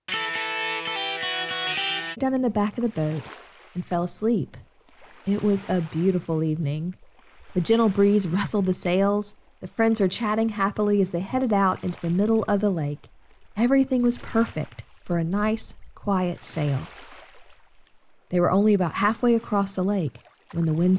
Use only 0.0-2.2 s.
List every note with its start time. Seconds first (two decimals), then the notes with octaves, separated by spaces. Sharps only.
0.09 F#3
0.14 E3 A4
0.35 A4
0.87 A4
0.96 G4
1.23 F#4
1.51 F#4
1.67 D#3
1.77 E3 G4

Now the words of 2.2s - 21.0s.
down in the back of the boat and fell asleep. It was a beautiful evening. The gentle breeze rustled the sails. The friends were chatting happily as they headed out into the middle of the lake. Everything was perfect for a nice, quiet sail. They were only about halfway across the lake when the wind